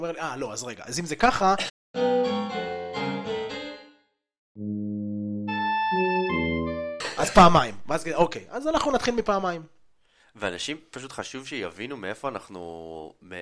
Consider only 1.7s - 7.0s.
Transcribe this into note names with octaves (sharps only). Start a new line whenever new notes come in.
B1 B3 D#4 G4
G#2 C#5 G5 A#5 C#6
F2 F#4 C5
C2 C#3 G#4 A#4 A#5 C6
A2 A3 D#4 B5
D4 G#4 C5 A#5
G#2
A5
F#3
E2 C6
D5